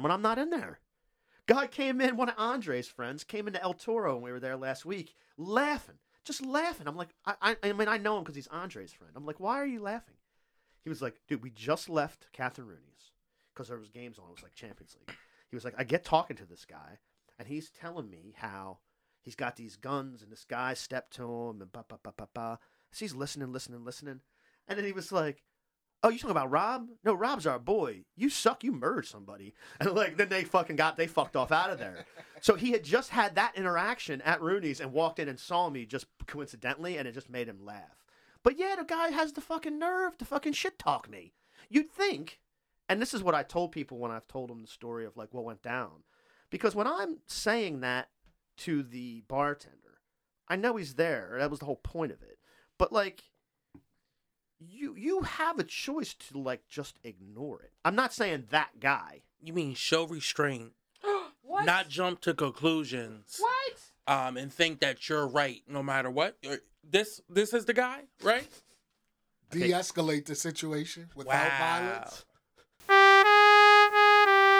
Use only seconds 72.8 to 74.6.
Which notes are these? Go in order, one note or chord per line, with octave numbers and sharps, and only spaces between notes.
G4
G#4
G#4
G4